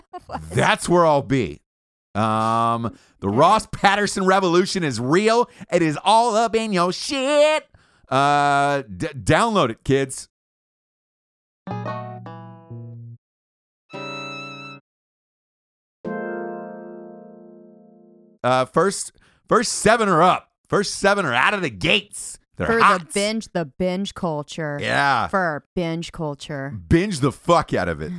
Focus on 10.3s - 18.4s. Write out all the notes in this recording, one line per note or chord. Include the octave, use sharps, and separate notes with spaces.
A#2 F#3 G3 G#4
A3 F#4 D#5
E3
A#2
C#3 G3 D#4 E6
F3 G#3 A#3 F4 A4 C5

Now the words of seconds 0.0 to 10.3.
That's where I'll be. Um, the Ross Patterson Revolution is real. It is all up in your shit. Uh, d- download it, kids.